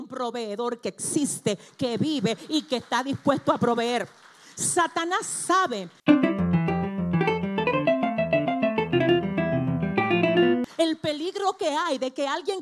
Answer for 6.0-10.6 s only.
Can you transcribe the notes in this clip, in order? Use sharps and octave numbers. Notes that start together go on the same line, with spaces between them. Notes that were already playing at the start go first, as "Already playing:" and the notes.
C4 D4
G3 E4
F2
E3
F2 G4
G3
F2
E3
G4
F2 A4
G3
E2 A4
B4
D3 C5
C4 E5
A3 F5
E2 E5
D3 E5
C4 F5
A3 E5
E2 A4
C3 F4
E4
E2 F4
G3
E2 E4
C3
E2
G3
A2 G4
F3 F4
A2 E4
F4
B3